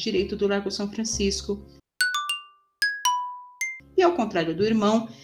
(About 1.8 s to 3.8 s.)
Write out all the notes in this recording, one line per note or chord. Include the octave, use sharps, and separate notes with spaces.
F#6
D6
F7
G#6
B5
C7